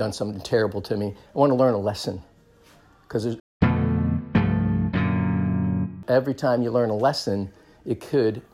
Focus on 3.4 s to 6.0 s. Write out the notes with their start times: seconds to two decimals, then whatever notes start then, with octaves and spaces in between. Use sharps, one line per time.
3.62 F2 B2 D3 A3
4.35 C2 G2 F3 A3
4.93 F#2 A#2 D3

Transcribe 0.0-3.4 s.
done something terrible to me. I want to learn a lesson because